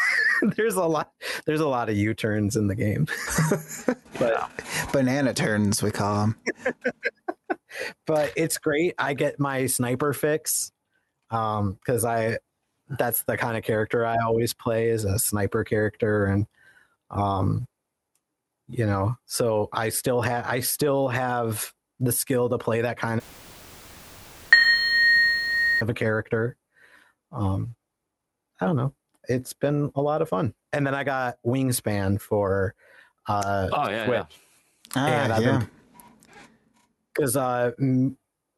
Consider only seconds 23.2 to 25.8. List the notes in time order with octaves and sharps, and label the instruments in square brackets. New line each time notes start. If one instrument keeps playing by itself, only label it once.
[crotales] A#6